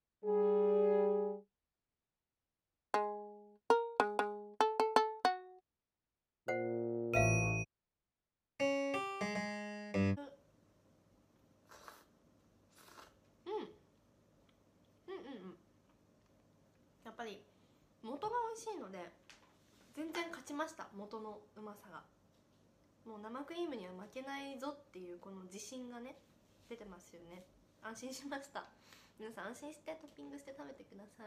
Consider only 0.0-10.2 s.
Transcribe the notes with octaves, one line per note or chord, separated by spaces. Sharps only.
G3 G#4
G#3
A#4
G#3
G#3
A4
A4
A4
F#4
A#2 C5 F#5
A1 B4 E5 F5 D#7
C#4
G4
G#3
G#3
G2